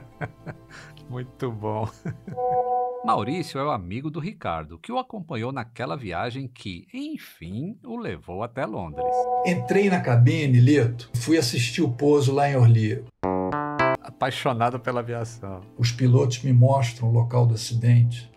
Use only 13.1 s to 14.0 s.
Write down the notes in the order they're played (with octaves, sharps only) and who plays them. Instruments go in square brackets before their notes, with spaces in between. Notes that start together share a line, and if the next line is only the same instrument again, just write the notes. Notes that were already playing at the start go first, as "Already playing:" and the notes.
[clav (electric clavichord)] F#2
D3
C3 E4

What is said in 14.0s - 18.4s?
Apaixonado pela aviação. Os pilotos me mostram o local do acidente.